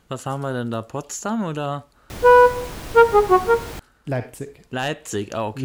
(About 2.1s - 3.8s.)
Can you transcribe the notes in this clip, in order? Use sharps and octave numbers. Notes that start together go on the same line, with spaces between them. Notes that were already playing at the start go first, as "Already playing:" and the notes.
B4
A#4
G#4
F#4
A#4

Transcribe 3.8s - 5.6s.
Leipzig. Leipzig, ah, okay.